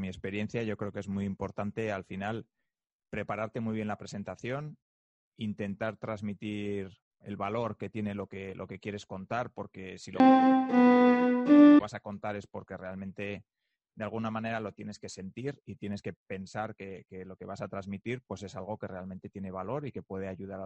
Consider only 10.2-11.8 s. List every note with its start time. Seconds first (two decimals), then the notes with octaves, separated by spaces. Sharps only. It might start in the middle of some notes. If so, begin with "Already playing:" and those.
Already playing: C4
10.71 B3
11.47 D4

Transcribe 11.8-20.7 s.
vas a contar es porque realmente de alguna manera lo tienes que sentir y tienes que pensar que, que, lo que vas a transmitir pues es algo que realmente tiene valor y que puede ayudar a